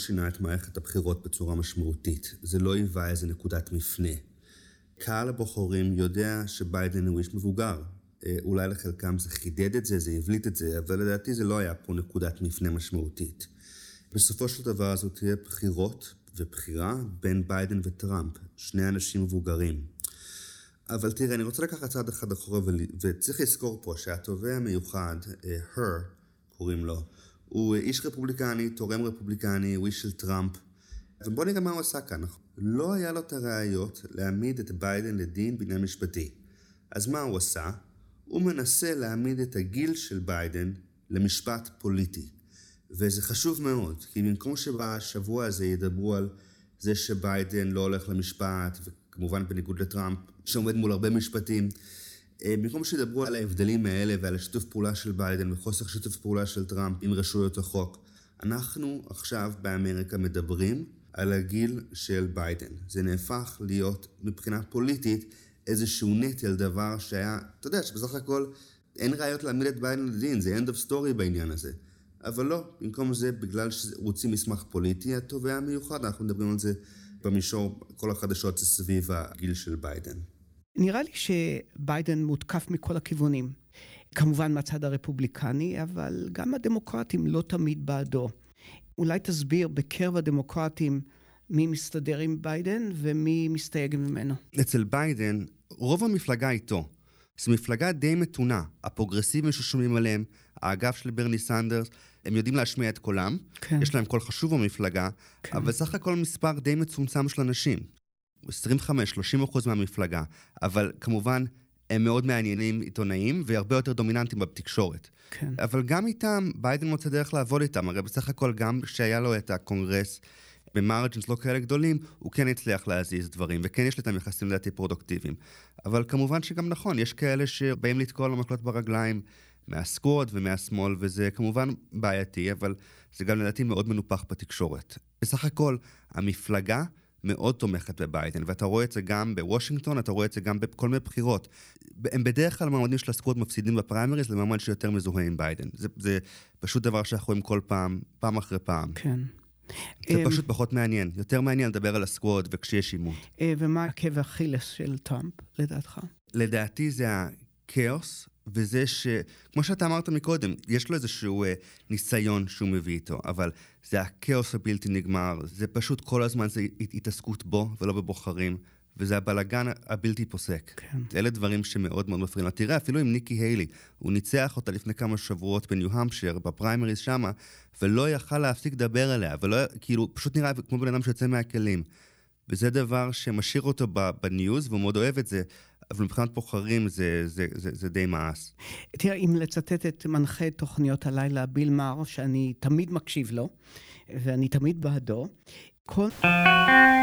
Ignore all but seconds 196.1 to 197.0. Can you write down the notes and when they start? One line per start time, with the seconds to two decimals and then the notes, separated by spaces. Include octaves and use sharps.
196.24 F3
196.46 F#4
196.68 C4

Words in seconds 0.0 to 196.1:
שינה את מערכת הבחירות בצורה משמעותית. זה לא היווה איזה נקודת מפנה. קהל הבוחרים יודע שביידן הוא איש מבוגר. אה, אולי לחלקם זה חידד את זה, זה הבליט את זה, אבל לדעתי זה לא היה פה נקודת מפנה משמעותית. בסופו של דבר זו תהיה בחירות ובחירה בין ביידן וטראמפ, שני אנשים מבוגרים. אבל תראה, אני רוצה לקחת צעד אחד אחורה, וצריך לזכור פה שהתובע המיוחד, Hur, אה, קוראים לו, הוא איש רפובליקני, תורם רפובליקני, הוא איש של טראמפ. ובוא נראה מה הוא עשה כאן. לא היה לו את הראיות להעמיד את ביידן לדין בעניין משפטי. אז מה הוא עשה? הוא מנסה להעמיד את הגיל של ביידן למשפט פוליטי. וזה חשוב מאוד, כי במקום שבשבוע הזה ידברו על זה שביידן לא הולך למשפט, וכמובן בניגוד לטראמפ, שעומד מול הרבה משפטים, אה, במקום שידברו על ההבדלים האלה ועל השיתוף פעולה של ביידן וחוסר שיתוף פעולה של טראמפ עם רשויות החוק, אנחנו עכשיו באמריקה מדברים על הגיל של ביידן. זה נהפך להיות מבחינה פוליטית איזשהו נטל, דבר שהיה, אתה יודע שבסך הכל אין ראיות להעמיד את ביידן לדין, זה end of story בעניין הזה. אבל לא, במקום זה, בגלל שרוצים מסמך פוליטי, התובע המיוחד, אנחנו מדברים על זה במישור, כל החדשות זה סביב הגיל של ביידן. נראה לי שביידן מותקף מכל הכיוונים. כמובן מהצד הרפובליקני, אבל גם הדמוקרטים לא תמיד בעדו. אולי תסביר בקרב הדמוקרטים מי מסתדר עם ביידן ומי מסתייג ממנו. אצל ביידן, רוב המפלגה איתו. זו מפלגה די מתונה. הפרוגרסיבים ששומעים עליהם, האגף של ברני סנדרס, הם יודעים להשמיע את קולם. כן. יש להם קול חשוב במפלגה, כן. אבל סך הכל מספר די מצומצם של אנשים. 25-30 אחוז מהמפלגה, אבל כמובן הם מאוד מעניינים עיתונאים והרבה יותר דומיננטיים בתקשורת. כן. אבל גם איתם, ביידן מוצא דרך לעבוד איתם, הרי בסך הכל גם כשהיה לו את הקונגרס ב margins לא כאלה גדולים, הוא כן הצליח להזיז דברים, וכן יש להם יחסים לדעתי פרודוקטיביים. אבל כמובן שגם נכון, יש כאלה שבאים לתקוע לו מקלות ברגליים מה Squad ומהשמאל, וזה כמובן בעייתי, אבל זה גם לדעתי מאוד מנופח בתקשורת. בסך הכל, המפלגה... מאוד תומכת בביידן, ואתה רואה את זה גם בוושינגטון, אתה רואה את זה גם בכל מיני בחירות. הם בדרך כלל מועמדים של ה Squad מפסידים בפריימריז למועמד שיותר מזוהה עם ביידן. זה, זה פשוט דבר שאנחנו רואים כל פעם, פעם אחרי פעם. כן. זה אמ, פשוט פחות מעניין. יותר מעניין לדבר על ה Squad וכשיש עימות. אה, ומה עקב אכילס של טראמפ, לדעתך? לדעתי זה הכאוס וזה ש... כמו שאתה אמרת מקודם, יש לו איזשהו אה, ניסיון שהוא מביא איתו, אבל זה הכאוס הבלתי נגמר, זה פשוט כל הזמן זה התעסקות בו ולא בבוחרים, וזה הבלגן הבלתי פוסק. כן. אלה דברים שמאוד מאוד מפריעים. תראה, אפילו עם ניקי היילי, הוא ניצח אותה לפני כמה שבועות בניו-המפשר, בפריימריז שמה, ולא יכל להפסיק לדבר עליה, ולא, כאילו, פשוט נראה כמו בן אדם שיוצא מהכלים. וזה דבר שמשאיר אותו בניוז, והוא מאוד אוהב את זה, אבל מבחינת בוחרים זה, זה, זה, זה די מאס. תראה, אם לצטט את מנחה תוכניות הלילה, ביל מאר, שאני תמיד מקשיב לו, ואני תמיד בעדו, כל